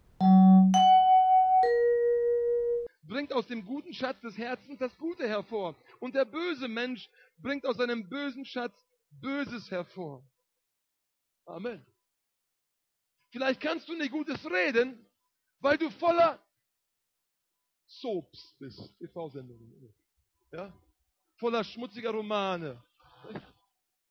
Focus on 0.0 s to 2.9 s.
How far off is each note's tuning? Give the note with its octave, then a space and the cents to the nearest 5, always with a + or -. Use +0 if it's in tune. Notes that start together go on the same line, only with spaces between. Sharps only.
F#3 +35
F#5 +20
A#4 +35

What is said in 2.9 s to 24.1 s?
bringt aus dem guten Schatz des Herzens das Gute hervor. Und der böse Mensch bringt aus seinem bösen Schatz Böses hervor. Amen. Vielleicht kannst du nicht Gutes reden, weil du voller Soaps bist, TV-Sendungen. Ja? Voller schmutziger Romane.